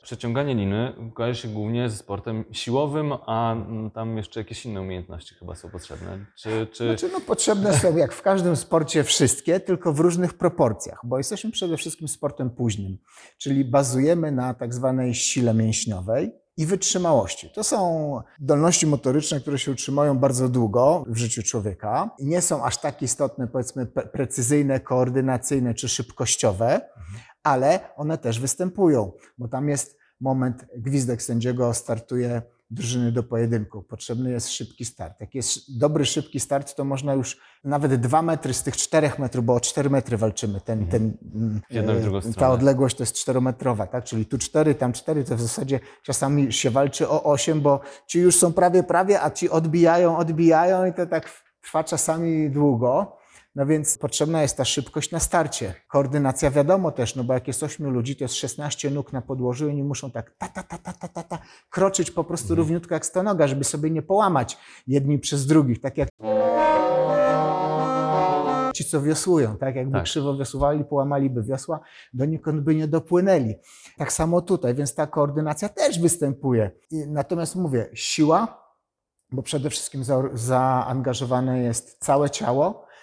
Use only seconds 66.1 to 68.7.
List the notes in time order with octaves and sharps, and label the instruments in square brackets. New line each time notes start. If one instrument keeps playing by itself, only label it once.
[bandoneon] A2
[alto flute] C5
[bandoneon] A#3
[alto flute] D5
[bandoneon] D#4
[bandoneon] F#3 [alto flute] C5
[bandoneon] D#3
[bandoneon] C4 [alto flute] D5
[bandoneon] D#3
F#3
D#3
C4
D#3
F#3
D3
C4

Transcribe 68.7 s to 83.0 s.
ci, co wiosłują, tak? Jakby Tak. krzywo wiosłowali, połamaliby wiosła, donikąd by nie dopłynęli. Tak samo tutaj, więc ta koordynacja też występuje. I, natomiast mówię, siła, bo przede wszystkim za, zaangażowane jest całe ciało,